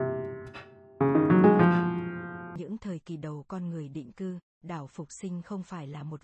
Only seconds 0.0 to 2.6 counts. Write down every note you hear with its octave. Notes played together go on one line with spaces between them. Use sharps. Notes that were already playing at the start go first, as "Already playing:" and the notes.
Already playing: C3
C#3
D#3
F#3
G#3
F3